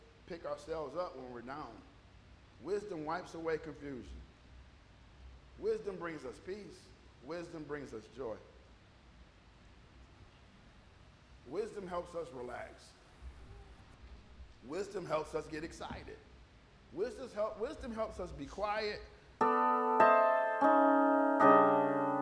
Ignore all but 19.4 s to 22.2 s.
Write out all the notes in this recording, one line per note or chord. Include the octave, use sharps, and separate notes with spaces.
B3 A4 D5
C5 D#5 E5 A5
C#4 D#4
C#3 G3 D4 D#5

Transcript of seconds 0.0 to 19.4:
pick ourselves up when we're down. Wisdom wipes away confusion. Wisdom brings us peace. Wisdom brings us joy. Wisdom helps us relax. Wisdom helps us get excited. Wisdom, help, wisdom helps us be quiet.